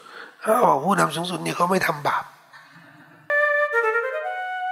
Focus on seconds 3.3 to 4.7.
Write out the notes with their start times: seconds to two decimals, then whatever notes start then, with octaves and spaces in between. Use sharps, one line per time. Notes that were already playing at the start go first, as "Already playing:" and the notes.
Already playing: D5
3.73 A#4
3.83 A4
3.93 A#4
4.02 C5
4.13 D#5
4.23 F#5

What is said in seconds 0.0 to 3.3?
เขาบอกผู้นำสูงสุดนี่เขาไม่ทำบาป